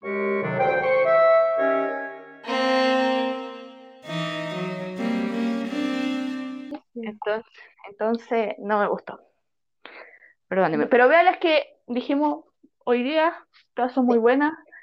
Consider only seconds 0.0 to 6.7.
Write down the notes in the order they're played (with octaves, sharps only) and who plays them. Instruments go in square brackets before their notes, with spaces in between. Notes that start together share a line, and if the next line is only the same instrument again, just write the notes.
[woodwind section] F#2 G#3 G4 A#4 C#6
A2 C3 D#3 F#3 D4
D2 C5 G5
C5 C#6
E5
D#3 C#4 G4 A#4 C#5
[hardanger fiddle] A#3 C4
[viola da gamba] E3 D#4
F#3
G3 A#3 C4
A#3 C#4
C4 D4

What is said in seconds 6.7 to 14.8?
Entonces, entonces no me gustó. Perdóneme. Pero vean las que dijimos hoy día, todas son muy Sí, buenas.